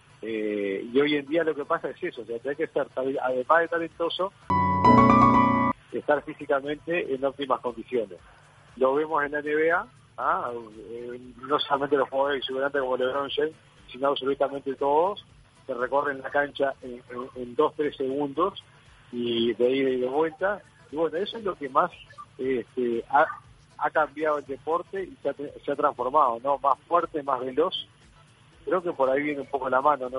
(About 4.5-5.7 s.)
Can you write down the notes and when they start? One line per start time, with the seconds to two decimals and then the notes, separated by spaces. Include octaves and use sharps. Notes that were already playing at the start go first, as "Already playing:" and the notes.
Already playing: F#2 D3 F#3 B5 C#6
4.85 B2 A3 C#4 B5
4.98 C#6
5.10 D6
5.22 C#6
5.34 B5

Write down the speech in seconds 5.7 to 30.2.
estar físicamente en óptimas condiciones. Lo vemos en la NBA, ¿ah? Eh, no solamente los jugadores exuberantes como LeBron James, sino absolutamente todos, que recorren la cancha en, en, en dos, tres segundos y de ida y de vuelta. Y bueno, eso es lo que más este, ha, ha cambiado el deporte y se ha, se ha transformado, ¿no? Más fuerte, más veloz. Creo que por ahí viene un poco la mano, ¿no?